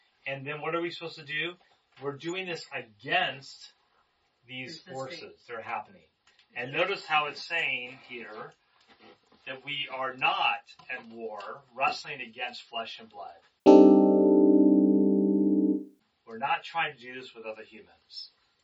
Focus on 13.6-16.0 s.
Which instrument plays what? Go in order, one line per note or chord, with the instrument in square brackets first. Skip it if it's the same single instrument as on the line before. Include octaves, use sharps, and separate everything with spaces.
[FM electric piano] G3 C4 D4 D#4 G4 A4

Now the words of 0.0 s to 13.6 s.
and then what are we supposed to do? We're doing this against these Resisting. forces that are happening. And notice how it's saying here that we are not at war wrestling against flesh and blood.